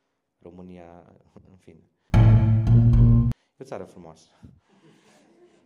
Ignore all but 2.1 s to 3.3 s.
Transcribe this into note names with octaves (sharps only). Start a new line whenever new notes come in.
A2
A#2
A#2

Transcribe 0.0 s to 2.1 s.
România, în fine,